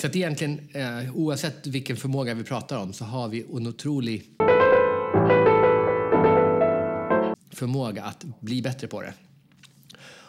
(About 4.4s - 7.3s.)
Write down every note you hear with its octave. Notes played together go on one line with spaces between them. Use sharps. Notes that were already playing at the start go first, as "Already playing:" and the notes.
Already playing: G2 E3 A3 A4
B4
C5
B4
A1 A2 E3 G3
B4
A4
B4
B4
A1 G2 E3 B3 E4 A4
A4
B4
E5
F#3 A3 E4 C5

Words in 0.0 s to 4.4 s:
Så att egentligen, eh, oavsett vilken förmåga vi pratar om, så har vi en otrolig